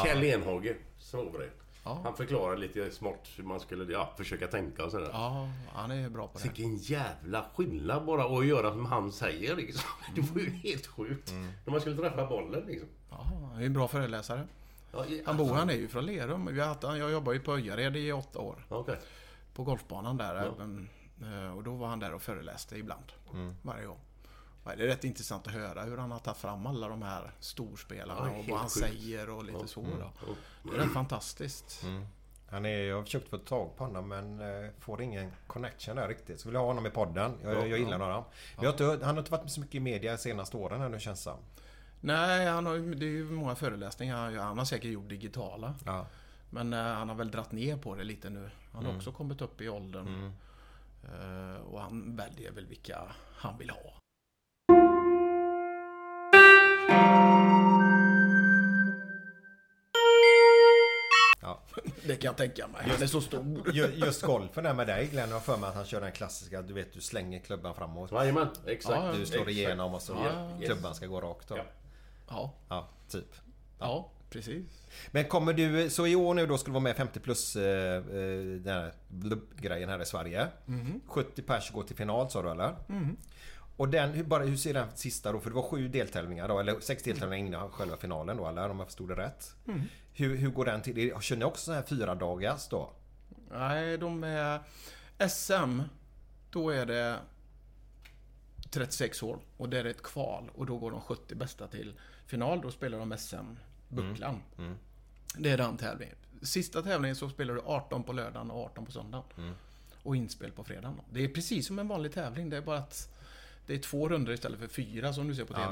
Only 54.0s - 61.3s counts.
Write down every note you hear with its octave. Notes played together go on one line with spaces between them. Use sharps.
F4
G4
F3 G3 F4 A#5
G6
A#4 G7
C7
C#6 E6 A#6 E7